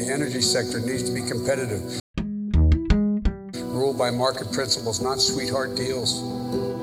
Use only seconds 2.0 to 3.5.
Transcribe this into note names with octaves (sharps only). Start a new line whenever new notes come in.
G#3
D#2
E4
G#3
G3